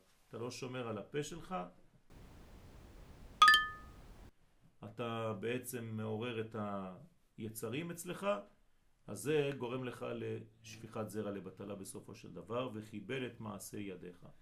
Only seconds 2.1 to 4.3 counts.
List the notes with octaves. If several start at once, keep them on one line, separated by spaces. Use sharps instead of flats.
D#6
A6
G7